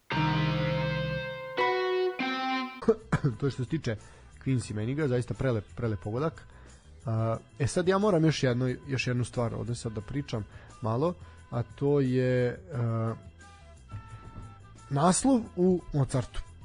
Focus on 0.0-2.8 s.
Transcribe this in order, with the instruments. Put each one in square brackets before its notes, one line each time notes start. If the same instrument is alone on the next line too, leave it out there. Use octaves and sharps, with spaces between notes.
[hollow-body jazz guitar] C2 D#3 [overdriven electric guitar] C5 A#5
[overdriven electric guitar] F#4 [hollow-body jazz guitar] B4 B5
[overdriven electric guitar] C4 G5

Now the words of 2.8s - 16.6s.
to što se tiče Quincy Meniga, zaista prelep, prelep pogodak. Uh, e sad ja moram još, jedno, još jednu stvar ovde sad da pričam malo, a to je uh, naslov u Mozartu.